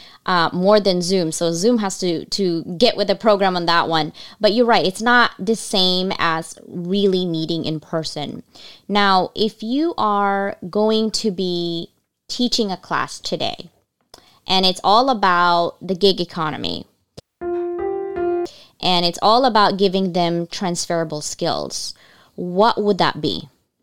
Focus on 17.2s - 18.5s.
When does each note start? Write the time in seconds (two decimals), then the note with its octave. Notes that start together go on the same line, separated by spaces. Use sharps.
17.41 F4
17.79 G4
18.16 F4